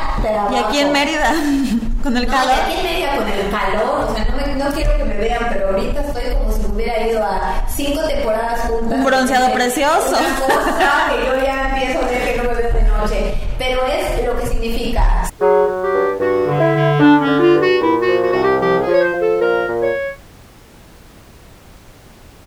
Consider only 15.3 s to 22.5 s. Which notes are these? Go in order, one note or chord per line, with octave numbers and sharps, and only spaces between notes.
F#3 G#4
F#3
G4
G2
G2 F#4
D3
E4
D3
D3 D4
C#4
D3
F4
G2
F#4
A#2 E4
F#4
F3
F#4
C2 F#4
G4
F3 G4
G#4
F3 C#5
C5
F3
A4
A#2 A#4
A#2
C#5